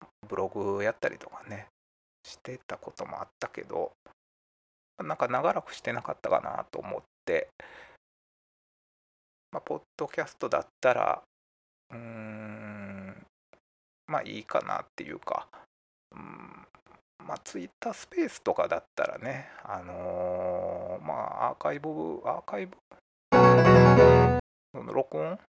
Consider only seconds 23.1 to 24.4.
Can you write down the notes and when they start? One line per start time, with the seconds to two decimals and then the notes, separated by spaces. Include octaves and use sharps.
23.32 B1 B2 F#3 C#4
23.43 C#4
23.58 E4
23.65 E2 B2 F#3 F#4
23.75 E3 E4
23.86 C#4
23.96 E2 B2 F#3 B3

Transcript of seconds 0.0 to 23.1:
ブログやったりとかね、してたこともあったけど、なんか長らくしてなかったかなと思って、まあ、ポッドキャストだったら、うーん、まあいいかなっていうか、うん、まあツイッタースペースとかだったらね、あのー、まあアーカイブ、アーカイブ、